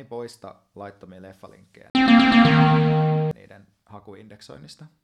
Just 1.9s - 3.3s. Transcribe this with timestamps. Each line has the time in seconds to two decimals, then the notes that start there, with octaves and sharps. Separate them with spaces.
1.95 C4
2.08 A#3
2.19 C4
2.32 A#3
2.45 D#3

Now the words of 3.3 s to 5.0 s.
niiden hakuindeksoinnista.